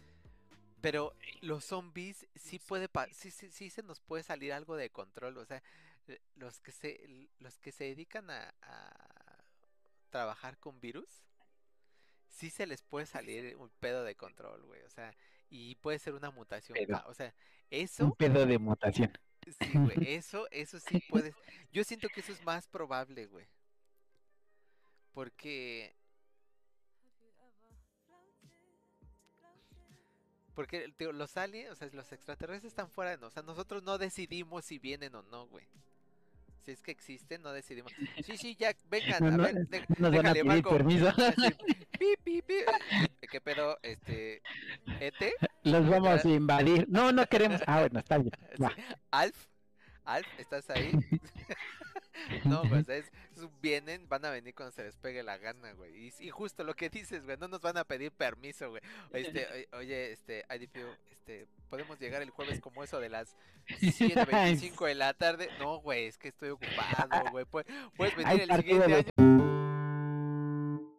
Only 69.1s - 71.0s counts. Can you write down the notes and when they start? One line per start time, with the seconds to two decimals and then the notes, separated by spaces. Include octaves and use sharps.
69.18 C3
69.38 D3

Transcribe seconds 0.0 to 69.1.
Pero los zombies sí puede pa- sí, sí, sí se nos puede salir algo de control. O sea, los que se, los que se dedican a, a trabajar con virus, sí se les puede salir un pedo de control, güey. O sea, y puede ser una mutación. Pedo. O sea, Un eso, pedo de mutación. Sí, güey. Eso, eso sí puede. Yo siento que eso es más probable, güey. Porque Porque tío, los aliens, o sea, los extraterrestres están fuera de nosotros. O sea, nosotros no decidimos si vienen o no, güey. Si es que existen, no decidimos. Sí, sí, ya, vengan, No, a no, ver, de- nos van a déjale, pedir marco. permiso. Así, pi, pi, pi. ¿Qué pedo? Este, ¿Ete? Los vamos a invadir. No, no queremos. Ah, bueno, está bien. Va. Alf, Alf, ¿estás ahí? no, pues es, vienen, van a venir cuando se les pegue la gana, güey. Y, y justo lo que dices, güey, no nos van a pedir permiso, güey. Este, oye, este, IDPU, este, podemos llegar el jueves como eso de las 7.25 de la tarde. No, güey, es que estoy ocupado, güey. Pu- Puedes venir Hay el siguiente de año.